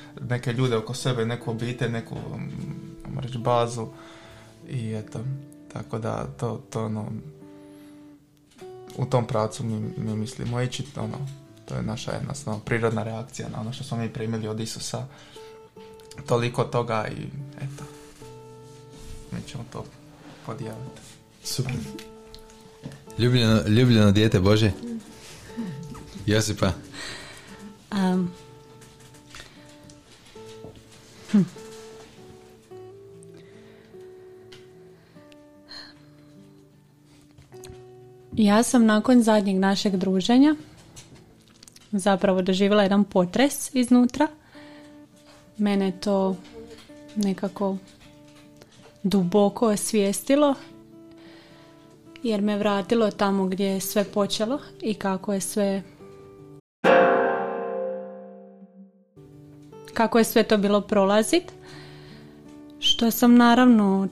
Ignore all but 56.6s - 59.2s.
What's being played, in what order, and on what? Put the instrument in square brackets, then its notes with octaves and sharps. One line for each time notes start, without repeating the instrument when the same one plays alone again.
[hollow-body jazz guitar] G3 G4 A#4 C5 C#5 F5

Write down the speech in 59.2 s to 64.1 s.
kako je sve to bilo prolazit. Što sam naravno